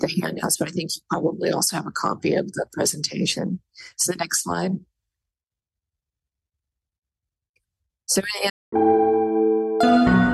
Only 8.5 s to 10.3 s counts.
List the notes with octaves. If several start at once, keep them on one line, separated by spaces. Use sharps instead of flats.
A3 E4 G5
B3 F5
A#1 F#3 F#6 A#6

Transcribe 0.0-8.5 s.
the handouts, but I think you probably also have a copy of the presentation. So the next slide. So I'm going to